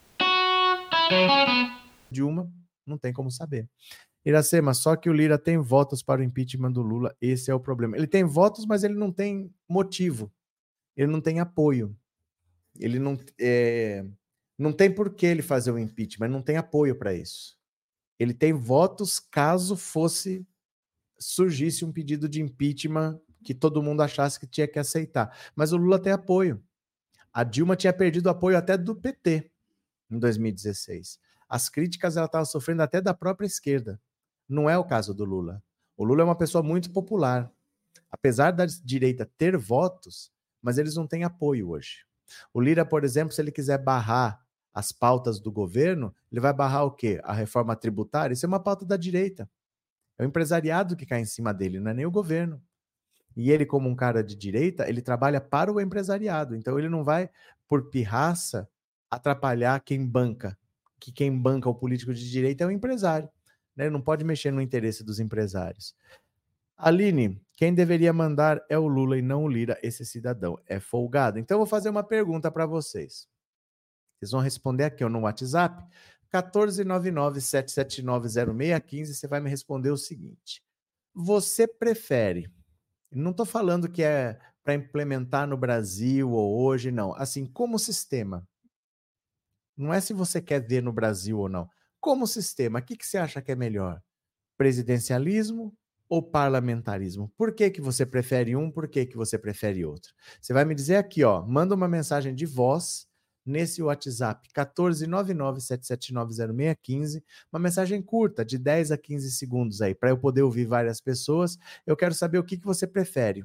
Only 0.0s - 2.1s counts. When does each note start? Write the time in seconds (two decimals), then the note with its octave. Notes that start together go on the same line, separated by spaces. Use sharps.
0.21 F#4
0.93 E4
1.11 F#3
1.29 C#4
1.47 B3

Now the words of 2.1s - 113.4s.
de uma, não tem como saber. Iracema, só que o Lira tem votos para o impeachment do Lula, esse é o problema. Ele tem votos, mas ele não tem motivo, ele não tem apoio. Ele não, é, não tem por que ele fazer o impeachment, não tem apoio para isso. Ele tem votos caso fosse surgisse um pedido de impeachment que todo mundo achasse que tinha que aceitar. Mas o Lula tem apoio. A Dilma tinha perdido o apoio até do PT em 2016. As críticas ela estava sofrendo até da própria esquerda. Não é o caso do Lula. O Lula é uma pessoa muito popular. Apesar da direita ter votos, mas eles não têm apoio hoje. O Lira, por exemplo, se ele quiser barrar as pautas do governo, ele vai barrar o quê? A reforma tributária? Isso é uma pauta da direita. É o empresariado que cai em cima dele, não é nem o governo. E ele, como um cara de direita, ele trabalha para o empresariado. Então ele não vai, por pirraça, atrapalhar quem banca. Que quem banca o político de direita é o empresário. Né? Ele não pode mexer no interesse dos empresários. Aline, quem deveria mandar é o Lula e não o Lira. Esse cidadão é folgado. Então eu vou fazer uma pergunta para vocês. Vocês vão responder aqui no WhatsApp, 14997790615. Você vai me responder o seguinte: Você prefere não estou falando que é para implementar no Brasil ou hoje, não. Assim, como sistema. Não é se você quer ver no Brasil ou não. Como sistema, o que, que você acha que é melhor? Presidencialismo ou parlamentarismo? Por que, que você prefere um, por que, que você prefere outro? Você vai me dizer aqui, ó, manda uma mensagem de voz nesse WhatsApp 14997790615, uma mensagem curta de 10 a 15 segundos aí, para eu poder ouvir várias pessoas. Eu quero saber o que, que você prefere.